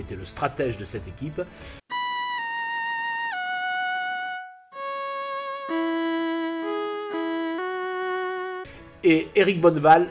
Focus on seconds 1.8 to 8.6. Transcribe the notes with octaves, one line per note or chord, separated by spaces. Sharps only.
B5
A#5
F#5
C#5
E4
G#4
E4
F#4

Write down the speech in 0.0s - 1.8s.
était le stratège de cette équipe.